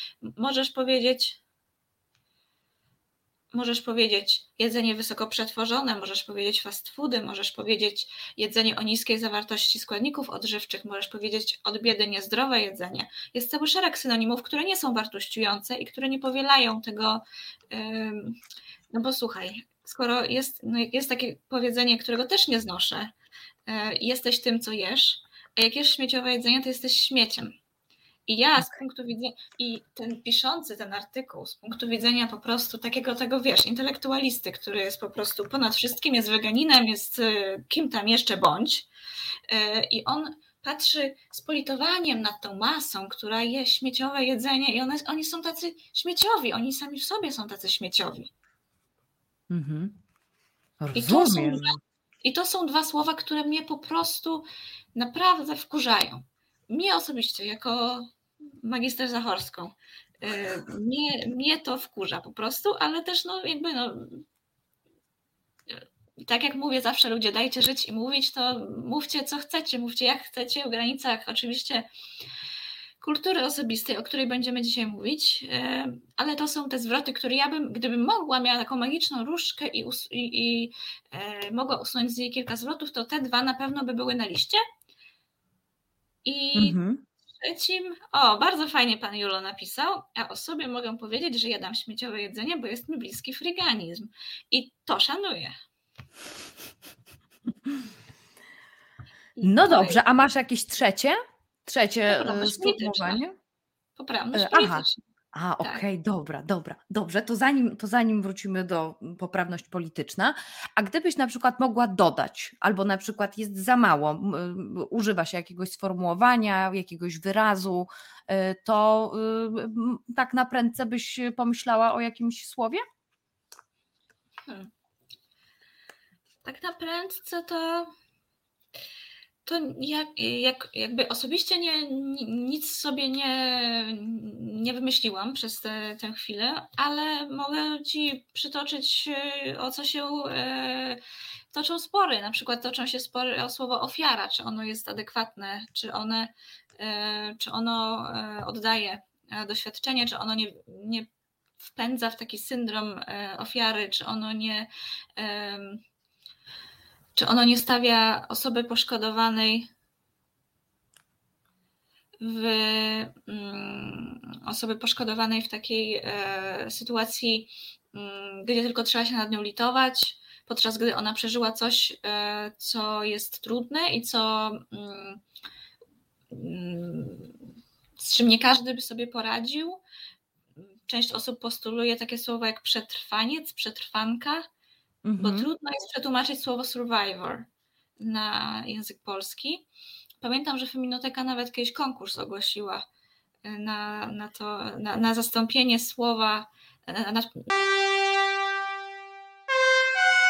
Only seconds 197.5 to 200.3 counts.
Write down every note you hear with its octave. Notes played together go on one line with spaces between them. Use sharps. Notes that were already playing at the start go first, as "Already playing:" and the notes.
Already playing: G4
C5
F#5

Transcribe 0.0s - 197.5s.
Możesz powiedzieć, możesz powiedzieć jedzenie wysoko przetworzone, możesz powiedzieć fast foody, możesz powiedzieć jedzenie o niskiej zawartości składników odżywczych, możesz powiedzieć od biedy niezdrowe jedzenie. Jest cały szereg synonimów, które nie są wartościujące i które nie powielają tego. No bo słuchaj, skoro jest, no jest takie powiedzenie, którego też nie znoszę, e, jesteś tym, co jesz, a jak jesz śmieciowe jedzenie, to jesteś śmieciem. I ja z punktu widzenia, i ten piszący ten artykuł, z punktu widzenia po prostu takiego tego, wiesz, intelektualisty, który jest po prostu ponad wszystkim, jest weganinem, jest y, kim tam jeszcze bądź, y, i on patrzy z politowaniem nad tą masą, która je śmieciowe jedzenie i one, oni są tacy śmieciowi, oni sami w sobie są tacy śmieciowi. Mhm. I to, są, I to są dwa słowa, które mnie po prostu naprawdę wkurzają. Mnie osobiście, jako magister Zachorską, y, mnie, mnie to wkurza po prostu, ale też no jakby no tak jak mówię zawsze ludzie, dajcie żyć i mówić, to mówcie co chcecie, mówcie jak chcecie, w granicach oczywiście kultury osobistej, o której będziemy dzisiaj mówić, e, ale to są te zwroty, które ja bym, gdybym mogła, miała taką magiczną różdżkę i, i, i e, mogła usunąć z niej kilka zwrotów, to te dwa na pewno by były na liście. I mhm. trzecim, o, bardzo fajnie pan Julo napisał, a o sobie mogę powiedzieć, że jadam śmieciowe jedzenie, bo jest mi bliski friganizm. I to szanuję. No dobrze, a masz jakieś trzecie? Trzecie e, sformułowanie? Poprawność e, Aha. A, tak. okej, okay, dobra, dobra, dobrze. To zanim, to zanim wrócimy do poprawność polityczna, a gdybyś na przykład mogła dodać, albo na przykład jest za mało, używa się jakiegoś sformułowania, jakiegoś wyrazu, e, to tak na prędce byś pomyślała o jakimś słowie? Hmm tak na prędce to, to jak, jak, jakby osobiście nie, nic sobie nie, nie wymyśliłam przez te, tę chwilę, ale mogę Ci przytoczyć, o co się e, toczą spory. Na przykład toczą się spory o słowo ofiara, czy ono jest adekwatne, czy, one, e, czy ono e, oddaje doświadczenie, czy ono nie, nie wpędza w taki syndrom ofiary, czy ono nie czy ono nie stawia osoby poszkodowanej w mm, osoby poszkodowanej w takiej e, sytuacji, mm, gdzie tylko trzeba się nad nią litować, podczas gdy ona przeżyła coś, e, co jest trudne i co mm, z czym nie każdy by sobie poradził. Część osób postuluje takie słowa jak przetrwaniec, przetrwanka, Mhm. Bo trudno jest przetłumaczyć słowo survivor na język polski. Pamiętam, że Feminoteka nawet kiedyś konkurs ogłosiła e, na, na, to, na, na zastąpienie słowa na, na